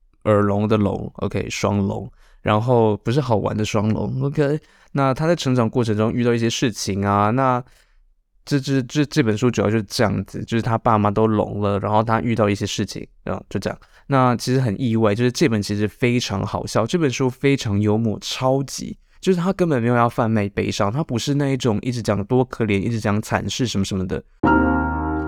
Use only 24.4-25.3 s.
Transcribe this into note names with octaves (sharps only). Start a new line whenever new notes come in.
D#2 C4 A#5 E6 F6